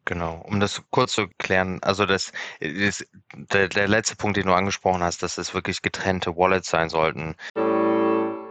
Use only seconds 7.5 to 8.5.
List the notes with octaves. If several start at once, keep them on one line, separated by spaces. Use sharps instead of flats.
A2 G3 C#4 A4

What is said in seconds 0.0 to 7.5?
Genau, um das kurz zu klären, also das ist der, der letzte Punkt, den du angesprochen hast, dass es wirklich getrennte Wallets sein sollten.